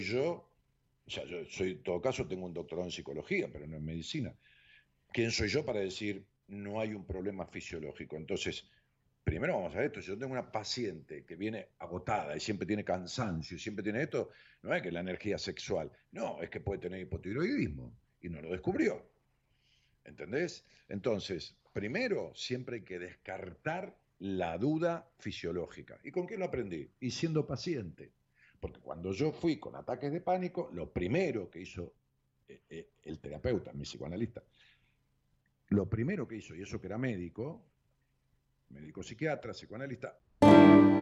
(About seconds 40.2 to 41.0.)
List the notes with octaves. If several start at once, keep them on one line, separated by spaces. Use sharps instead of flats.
D#3 G3 D4 E4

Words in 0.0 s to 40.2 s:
yo? O sea, yo soy, en todo caso tengo un doctorado en psicología, pero no en medicina. ¿Quién soy yo para decir no hay un problema fisiológico? Entonces, primero vamos a ver esto, si yo tengo una paciente que viene agotada y siempre tiene cansancio y siempre tiene esto, no es que la energía sexual, no, es que puede tener hipotiroidismo y no lo descubrió. ¿Entendés? Entonces, primero siempre hay que descartar la duda fisiológica. ¿Y con qué lo aprendí? Y siendo paciente. Porque cuando yo fui con ataques de pánico, lo primero que hizo eh, eh, el terapeuta, mi psicoanalista, lo primero que hizo, y eso que era médico, médico psiquiatra, psicoanalista,